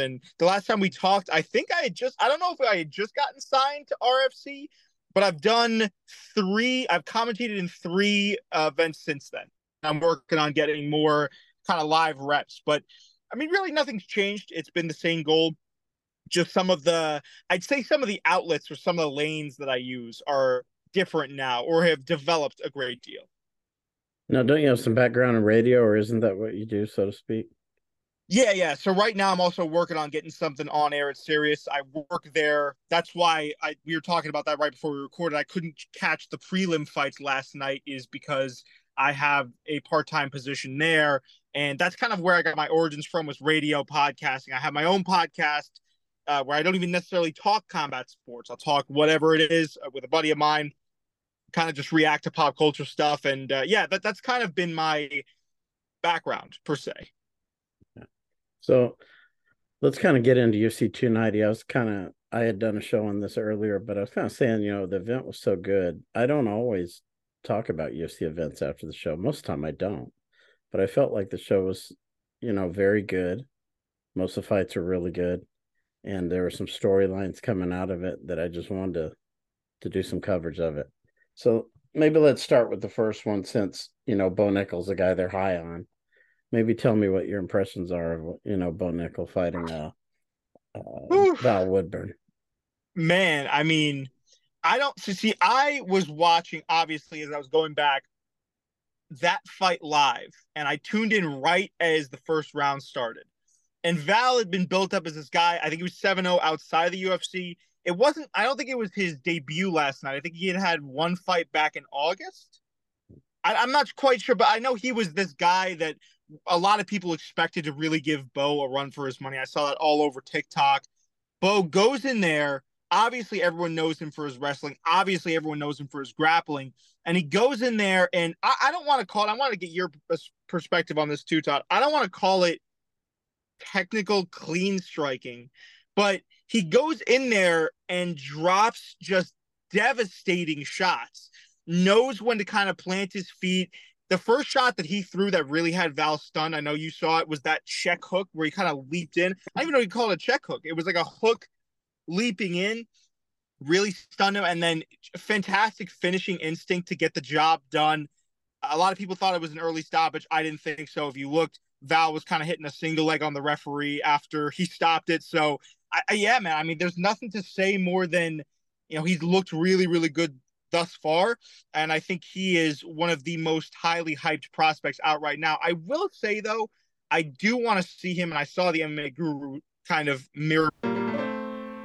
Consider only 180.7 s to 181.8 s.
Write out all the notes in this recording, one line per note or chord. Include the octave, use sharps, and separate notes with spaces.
A#2 G3 A#3
G3 A#3
A3
D4
A3 C4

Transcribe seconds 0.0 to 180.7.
And the last time we talked, I think I had just, I don't know if I had just gotten signed to RFC, but I've done three, I've commentated in three uh, events since then. I'm working on getting more kind of live reps, but I mean, really nothing's changed. It's been the same goal. Just some of the, I'd say some of the outlets or some of the lanes that I use are different now or have developed a great deal. Now, don't you have some background in radio, or isn't that what you do, so to speak? Yeah, yeah. So right now, I'm also working on getting something on air at Sirius. I work there. That's why I we were talking about that right before we recorded. I couldn't catch the prelim fights last night, is because I have a part time position there, and that's kind of where I got my origins from was radio podcasting. I have my own podcast uh, where I don't even necessarily talk combat sports. I'll talk whatever it is uh, with a buddy of mine kind of just react to pop culture stuff. And uh, yeah, that that's kind of been my background per se. So let's kind of get into UFC 290. I was kind of I had done a show on this earlier, but I was kind of saying, you know, the event was so good. I don't always talk about UFC events after the show. Most of the time I don't. But I felt like the show was, you know, very good. Most of the fights are really good. And there were some storylines coming out of it that I just wanted to to do some coverage of it. So maybe let's start with the first one since, you know, Bo Nickal's a guy they're high on. Maybe tell me what your impressions are of, you know, Bo Nickal fighting uh, uh Val Woodburn. Man, I mean, I don't so see I was watching obviously as I was going back that fight live and I tuned in right as the first round started. And Val had been built up as this guy. I think he was 7-0 outside the UFC it wasn't i don't think it was his debut last night. I think he had had one fight back in august. I, i'm not quite sure but i know he was this guy that a lot of people expected to really give bo a run for his money. I saw that all over tiktok. Bo goes in there. Obviously everyone knows him for his wrestling. Obviously everyone knows him for his grappling. And he goes in there and i, I don't want to call it i want to get your perspective on this too todd. I don't want to call it technical clean striking but he goes in there and drops just devastating shots, knows when to kind of plant his feet. The first shot that he threw that really had Val stunned, I know you saw it, was that check hook where he kind of leaped in. I don't even know he called it a check hook. It was like a hook leaping in. really stunned him, and then fantastic finishing instinct to get the job done. A lot of people thought it was an early stoppage. I didn't think so. If you looked, Val was kind of hitting a single leg on the referee after he stopped it. So, I, I, yeah, man. I mean, there's nothing to say more than you know he's looked really, really good thus far, and I think he is one of the most highly hyped prospects out right now. I will say though, I do want to see him, and I saw the MMA Guru kind of mirror